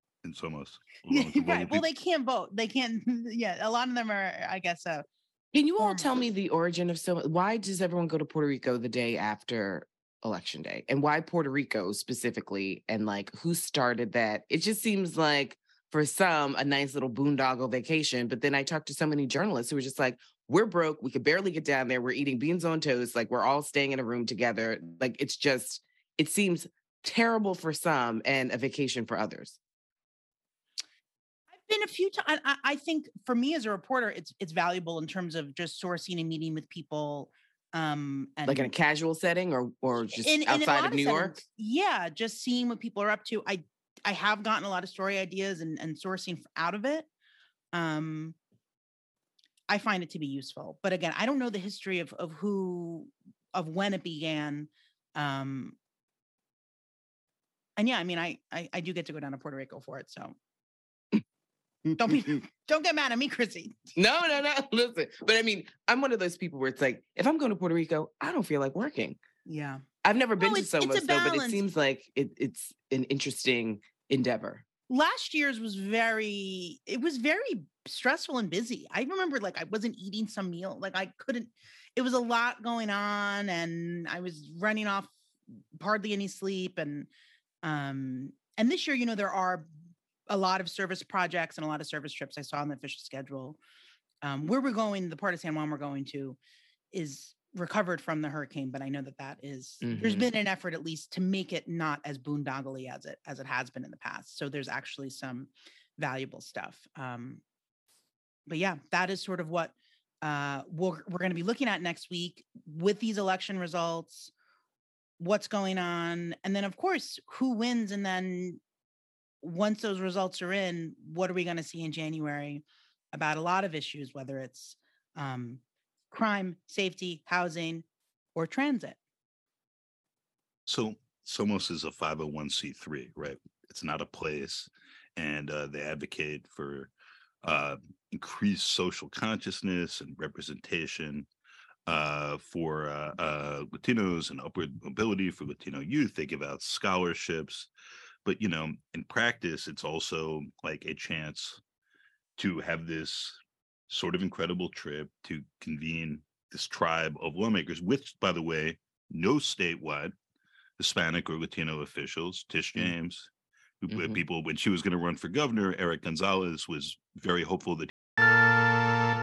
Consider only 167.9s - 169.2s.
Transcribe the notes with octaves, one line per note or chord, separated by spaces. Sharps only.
A#2 A4 F6 A6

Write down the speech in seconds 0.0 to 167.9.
in Somos. Yeah, right. Well, they can't vote. They can't. Yeah, a lot of them are, I guess, so. Can you all Former- tell me the origin of so? Why does everyone go to Puerto Rico the day after election day, and why Puerto Rico specifically? And like, who started that? It just seems like for some a nice little boondoggle vacation. But then I talked to so many journalists who were just like, "We're broke. We could barely get down there. We're eating beans on toast. Like we're all staying in a room together. Like it's just. It seems terrible for some and a vacation for others. Been a few times. I, I think for me as a reporter, it's it's valuable in terms of just sourcing and meeting with people. Um, and Like in a casual setting, or or just in- in outside lot of New York. Yeah, just seeing what people are up to. I I have gotten a lot of story ideas and, and sourcing out of it. Um, I find it to be useful, but again, I don't know the history of of who of when it began. Um, and yeah, I mean, I, I I do get to go down to Puerto Rico for it, so don't be don't get mad at me, Chrissy. No, no, no. Listen, but I mean, I'm one of those people where it's like, if I'm going to Puerto Rico, I don't feel like working. Yeah. I've never been No, to it's- it's a Somos though, but it seems like it, it's an interesting endeavor. last year's was very it was very stressful and busy i remember like i wasn't eating some meal like i couldn't it was a lot going on and i was running off hardly any sleep and um and this year you know there are a lot of service projects and a lot of service trips i saw on the official schedule. Um where we're going the part of san juan we're going to is recovered from the hurricane but i know that that is- there's Mhm. been an effort at least to make it not as boondoggly as it as it has been in the past. So there's actually some valuable stuff. Um but yeah that is sort of what uh we're, we're going to be looking at next week with these election results what's going on and then of course who wins and then once those results are in what are we going to see in january about a lot of issues whether it's um, crime safety housing or transit So Somos is a 501c3, right? It's not a place. And uh, they advocate for uh, increased social consciousness and representation uh, for uh, uh, Latinos and upward mobility for Latino youth. They give out scholarships. But, you know, in practice, it's also like a chance to have this sort of incredible trip to convene this tribe of lawmakers, which, by the way, no statewide Hispanic or Latino officials. Tish James, who Mhm. people when she was going to run for governor, Eric Gonzalez was very hopeful that